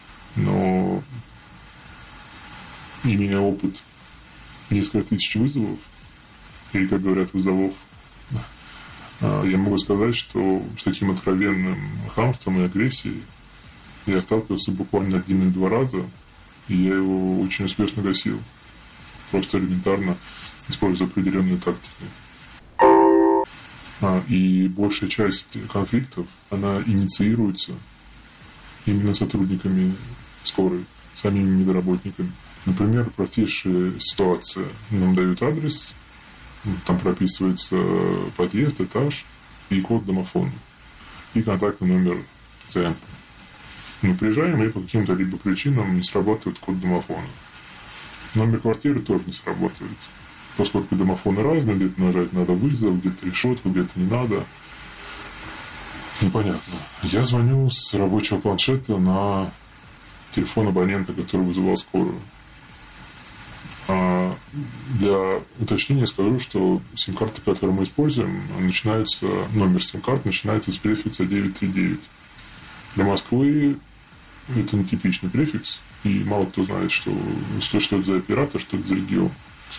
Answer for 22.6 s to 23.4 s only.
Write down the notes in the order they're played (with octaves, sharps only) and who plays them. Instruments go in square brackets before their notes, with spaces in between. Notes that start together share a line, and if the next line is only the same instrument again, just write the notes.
[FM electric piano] E4 G4 C5 A5 A#5